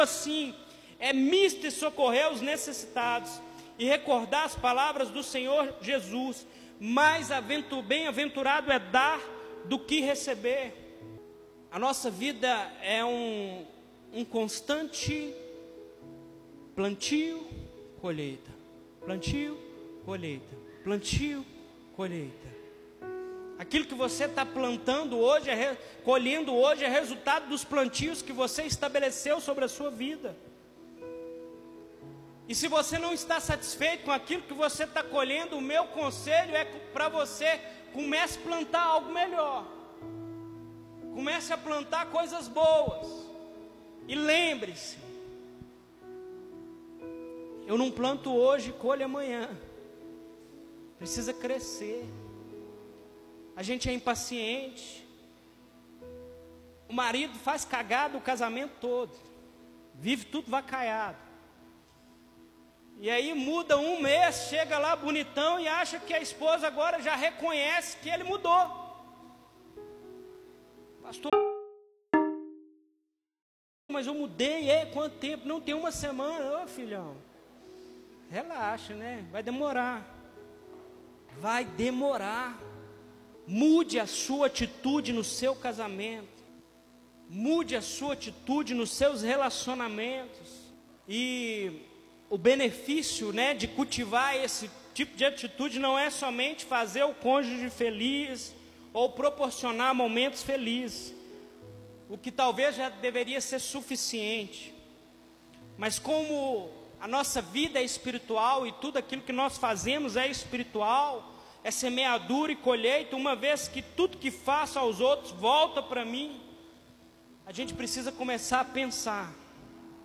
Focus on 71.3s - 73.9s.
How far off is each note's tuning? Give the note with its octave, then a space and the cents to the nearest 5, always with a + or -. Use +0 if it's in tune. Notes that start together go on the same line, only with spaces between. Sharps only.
G#4 +0 G5 +0
D#4 +0 G4 -5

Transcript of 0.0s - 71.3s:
assim é misto e socorrer os necessitados e recordar as palavras do Senhor Jesus. Mais bem-aventurado é dar do que receber. A nossa vida é um, um constante plantio, colheita, plantio, colheita, plantio, colheita. Aquilo que você está plantando hoje, é colhendo hoje, é resultado dos plantios que você estabeleceu sobre a sua vida. E se você não está satisfeito com aquilo que você está colhendo, o meu conselho é para você comece a plantar algo melhor. Comece a plantar coisas boas. E lembre-se, eu não planto hoje, colho amanhã. Precisa crescer a gente é impaciente. O marido faz cagada o casamento todo, vive tudo vacaiado. E aí muda um mês, chega lá bonitão e acha que a esposa agora já reconhece que ele mudou. Pastor,